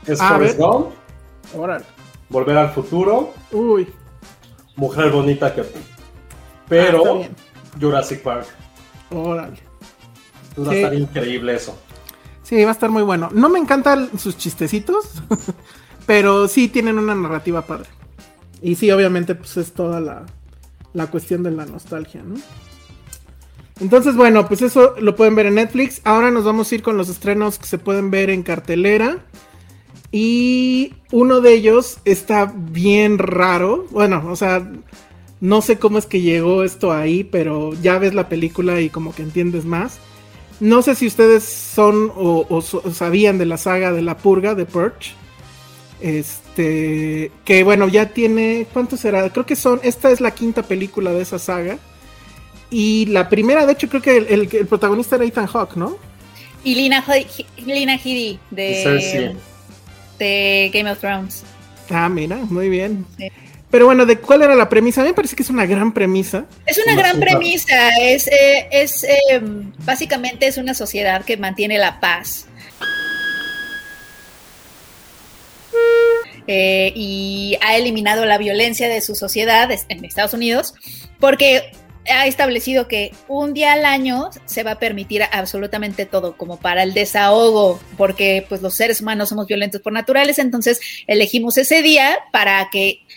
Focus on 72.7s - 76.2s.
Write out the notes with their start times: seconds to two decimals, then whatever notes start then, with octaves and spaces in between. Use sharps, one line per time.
72.81 G#6
75.73 A#4